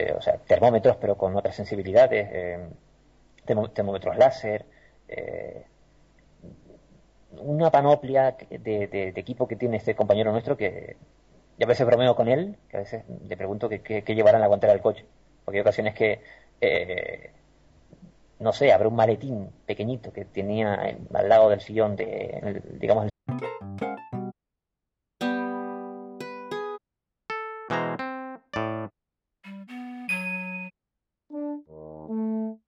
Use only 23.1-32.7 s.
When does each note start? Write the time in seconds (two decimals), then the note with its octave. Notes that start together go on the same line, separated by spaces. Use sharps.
23.29 C3 B3
23.42 A4 A#4 C5 E5 A5 A#5
23.61 G2
23.81 G#3 C#4 A#4 C5 F5 F#5
23.97 A5
24.13 B2 G3
25.21 G3 B3 G4
26.20 B4
26.51 G#4
27.30 A4
27.70 B2 E3 G#3 C5 A#5
27.99 C4
28.54 A2 D5
29.44 G3
29.68 B3
30.09 F#3 D#7
31.32 D4
31.68 D#2
32.08 A3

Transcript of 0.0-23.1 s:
o sea, termómetros, pero con otras sensibilidades, termómetros láser, eh, una panoplia de, equipo que tiene este compañero nuestro que ya a veces bromeo con él, que a veces le pregunto qué llevará en la guantera del coche, porque hay ocasiones que, eh, no sé, abre un maletín pequeñito que tenía al lado del sillón, de, digamos, el